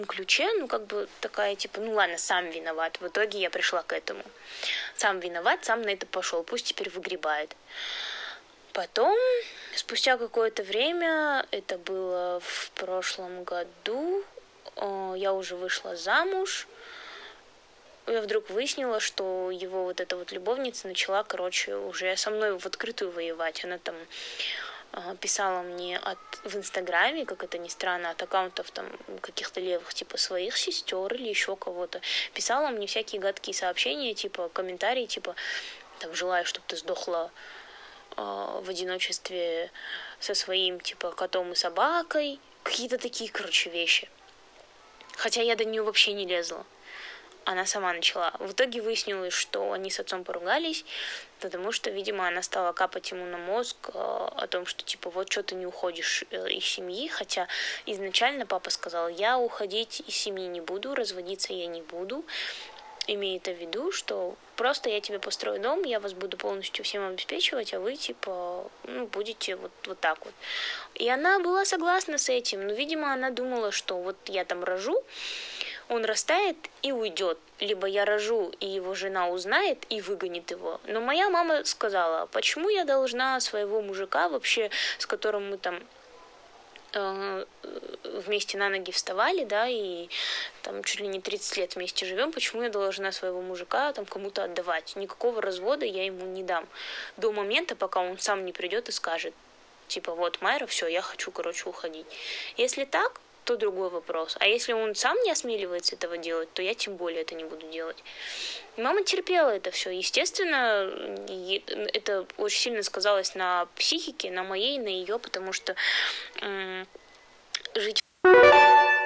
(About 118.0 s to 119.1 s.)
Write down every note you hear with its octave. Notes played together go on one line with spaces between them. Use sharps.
F#4
B4
D5
A5